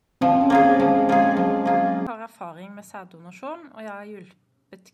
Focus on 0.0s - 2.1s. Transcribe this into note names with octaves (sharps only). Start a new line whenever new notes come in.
F3 C4
C#4
A#3 F4 G#4
C4
F3 G#3
A#3 F4 G#4
F3 F#3
A#3 F4 G#4